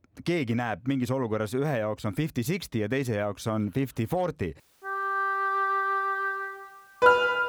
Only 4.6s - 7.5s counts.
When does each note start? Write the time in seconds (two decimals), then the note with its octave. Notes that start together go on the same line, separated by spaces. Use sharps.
4.84 G4
7.02 B4 F6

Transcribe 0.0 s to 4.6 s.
keegi näeb mingis olukorras ühe jaoks on fifty-sixty ja teise jaoks on fifty-forty.